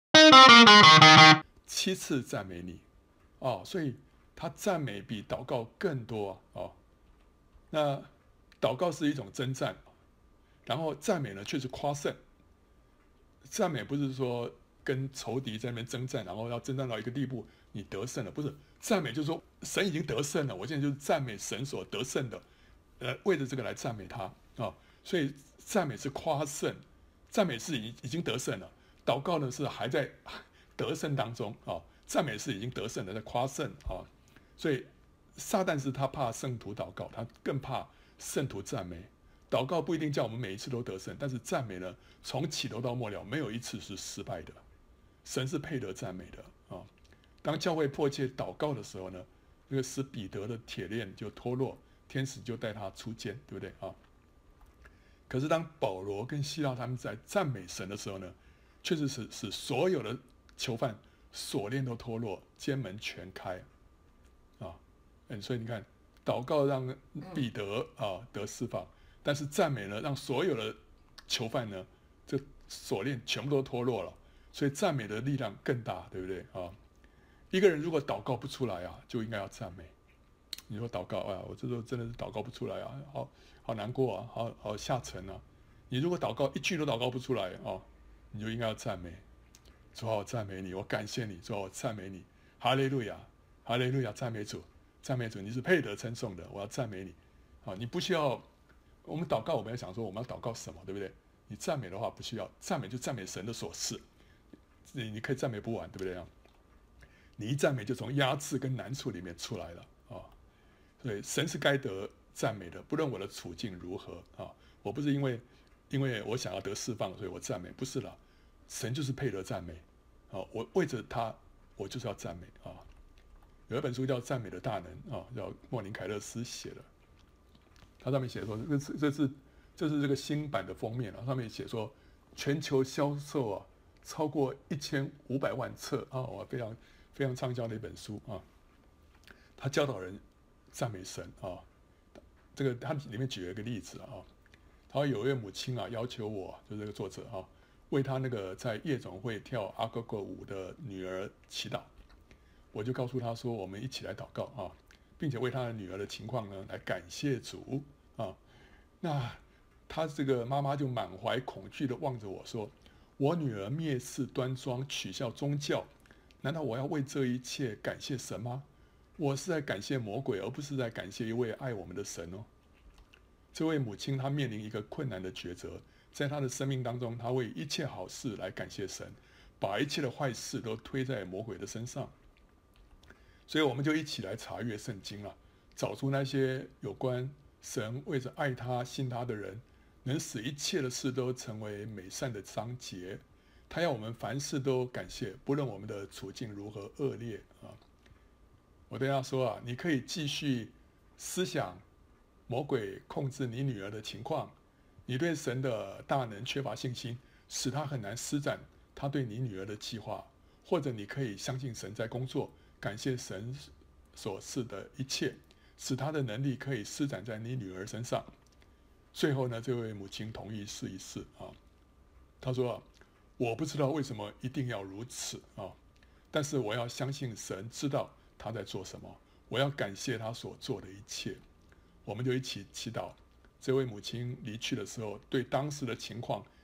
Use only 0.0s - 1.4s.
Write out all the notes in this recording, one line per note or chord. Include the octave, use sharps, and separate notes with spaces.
D#4
C4
A#3
G#3
D#3
D#3
D#3